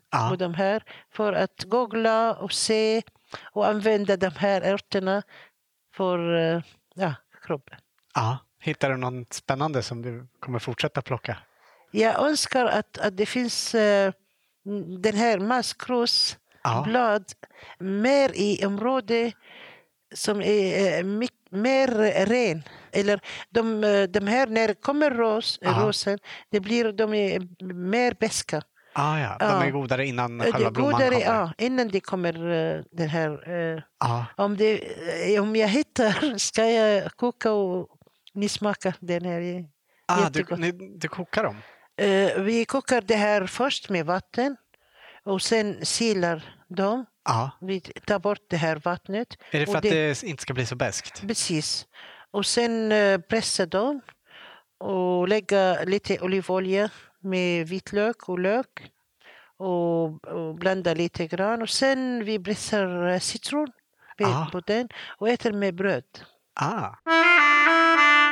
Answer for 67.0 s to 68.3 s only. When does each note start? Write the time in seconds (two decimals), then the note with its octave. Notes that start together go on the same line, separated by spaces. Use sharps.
67.08 E4
67.23 F4
67.38 D4
67.66 E4
67.96 D4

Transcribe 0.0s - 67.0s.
Ja. på de här för att googla och se och använda de här örterna för eh, ja, kroppen. Ja. Hittar du något spännande som du kommer fortsätta plocka? Jag önskar att, att det finns eh, den här maskrosblad Ja. mer i område som är eh, mycket mer ren. Eller de, eh, de här, när det kommer ros, Ja. rosen, det blir, de är mer beska. Ah, ja. De är godare innan Eh, själva är blomman godare, kommer. ja, innan det kommer eh, den här... Ja. om, det, om jag hittar ska jag koka och ni smakar den här. är Ah, du, jättegott. ni, du kokar dem? Vi kokar det här först med vatten och sen silar dem. Ja. Vi tar bort det här vattnet. Är det för att det inte ska bli så beskt? Precis. Och sen eh, pressa dem och lägga lite olivolja med vitlök och lök och, och blanda lite grann. Och sen vi pressar eh, citron Ah. på- den och äter med bröd. Ah.